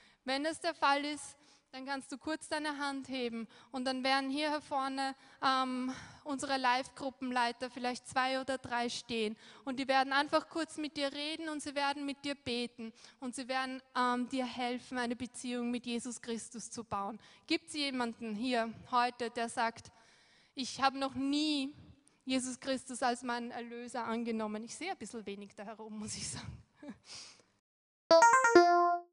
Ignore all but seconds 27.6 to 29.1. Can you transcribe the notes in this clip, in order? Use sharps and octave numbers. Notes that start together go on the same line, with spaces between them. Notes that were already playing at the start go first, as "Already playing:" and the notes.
E4
A#4
C5
A#4
F4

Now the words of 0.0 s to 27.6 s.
Wenn das der Fall ist, dann kannst du kurz deine Hand heben und dann werden hier vorne ähm, unsere Live-Gruppenleiter, vielleicht zwei oder drei stehen und die werden einfach kurz mit dir reden und sie werden mit dir beten und sie werden ähm, dir helfen, eine Beziehung mit Jesus Christus zu bauen. Gibt es jemanden hier heute, der sagt, ich habe noch nie Jesus Christus als meinen Erlöser angenommen? Ich sehe ein bisschen wenig da herum, muss ich sagen.